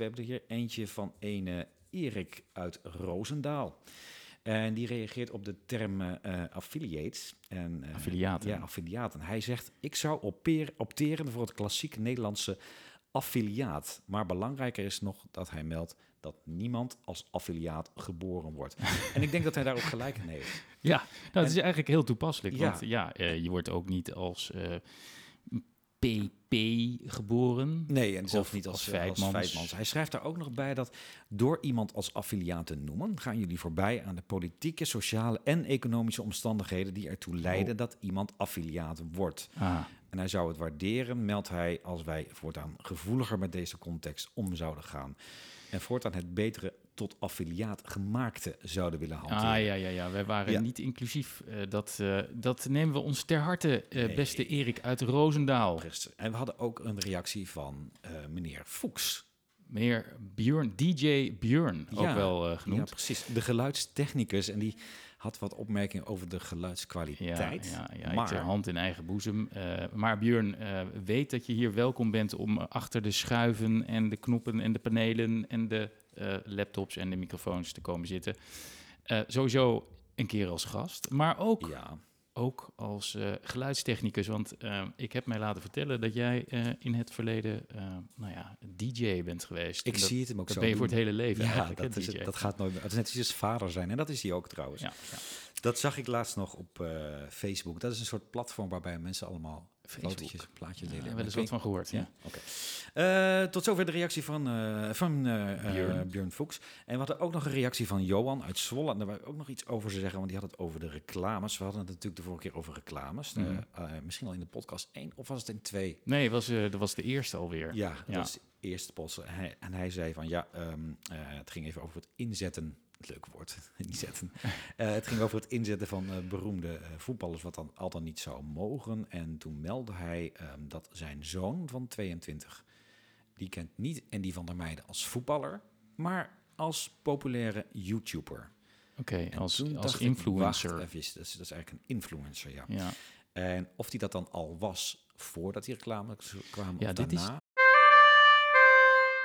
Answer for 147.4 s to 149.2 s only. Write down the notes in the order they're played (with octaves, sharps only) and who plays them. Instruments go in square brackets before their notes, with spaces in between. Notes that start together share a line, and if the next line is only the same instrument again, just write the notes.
[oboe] C5
D5
D5
C5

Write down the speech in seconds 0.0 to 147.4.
We hebben er hier eentje van ene Erik uit Roosendaal. En die reageert op de term eh, affiliates. En, eh, Affiliaten. Ja, affiliaten. Hij zegt, ik zou oppeer- opteren voor het klassieke Nederlandse affiliaat. Maar belangrijker is nog dat hij meldt dat niemand als affiliaat geboren wordt. en ik denk dat hij daar ook gelijk in heeft. Ja, nou, het is eigenlijk heel toepasselijk. Ja. Want ja, eh, je wordt ook niet als PP geboren. Nee, en zelfs Of niet als, als als Feitmans. Feitmans. Hij schrijft daar ook nog bij dat door iemand als affiliaat te noemen, gaan jullie voorbij aan de politieke, sociale en economische omstandigheden die ertoe leiden Oh. dat iemand affiliaat wordt. Ah, En hij zou het waarderen, meldt hij, als wij voortaan gevoeliger met deze context om zouden gaan. En voortaan het betere tot affiliaat gemaakte zouden willen hanteren. ah ja, ja, ja. Wij waren Ja. niet inclusief. Eh, dat, eh, dat nemen we ons ter harte, eh, Nee. beste Erik uit Roosendaal. Precies. En we hadden ook een reactie van meneer Fuchs. Meneer Björn, DJ Björn, ook Ja, wel eh, Ja, genoemd. precies. De geluidstechnicus. En die had wat opmerkingen over de geluidskwaliteit. Ja, ja, ja maar ter hand in eigen boezem. Maar Björn, weet dat je hier welkom bent om achter de schuiven en de knoppen en de panelen en de laptops en de microfoons te komen zitten. Eh, sowieso een keer als gast, maar ook, ja, ook als eh, geluidstechnicus. Want eh, ik heb mij laten vertellen dat jij eh, in het verleden eh, nou ja, DJ bent geweest. ik dat, zie het hem ook dat zo ben je voor het hele leven Ja, eigenlijk, hè, dat, is dat gaat nooit meer. Het is net als vader zijn. En dat is hij ook trouwens. Ja, ja. Dat zag ik laatst nog op eh, Facebook. Dat is een soort platform waarbij mensen allemaal. Fotootjes, plaatjes Ja, delen. wel eens Ik wat van gehoord, ja. Ja, oké. Eh, tot zover de reactie van, eh, van eh, Björn. Björn. Fuchs. En we hadden ook nog een reactie van Johan uit Zwolle. En daar wil ik ook nog iets over zeggen, want die had het over de reclames. We hadden het natuurlijk de vorige keer over reclames. Mhm. misschien al in de podcast 1 of was het in 2? Nee, was, dat was de eerste alweer. Ja, dat Ja. was de eerste post. En hij, en hij zei van ja, ehm, eh, het ging even over het inzetten. Leuk woord, inzetten. Eh, het ging over het inzetten van eh, beroemde eh, voetballers, wat dan al dan niet zou mogen. En toen meldde hij ehm, dat zijn zoon van 22, die kent niet en die van der Meijden als voetballer, maar als populaire YouTuber. Oké, En als, als ik, influencer. wacht even, dat, is, dat is eigenlijk een influencer, ja. ja. En of die dat dan al was voordat die reclames kwamen Ja, of dit is-